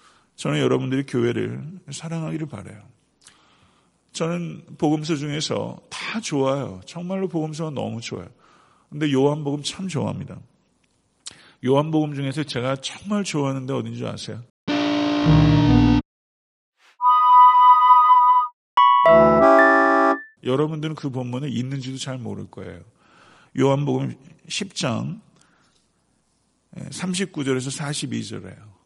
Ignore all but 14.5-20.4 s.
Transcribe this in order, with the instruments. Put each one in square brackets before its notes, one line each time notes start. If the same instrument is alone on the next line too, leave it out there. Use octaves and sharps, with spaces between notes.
[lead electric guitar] D4 F4
[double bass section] C2 A#2 D#3
A#1 B3
[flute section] B5 D#6
[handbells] B5 C#6
[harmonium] D2 E3 [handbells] E5 E6
[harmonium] C#4 E4 G4
[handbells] A6